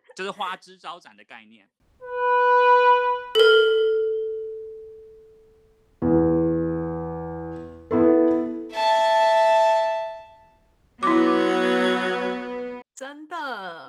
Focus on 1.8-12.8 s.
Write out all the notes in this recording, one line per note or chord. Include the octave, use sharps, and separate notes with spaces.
B4
A4 A#4
E2
B3 E4 A4
E5 A5
F#3 B3 E4 D6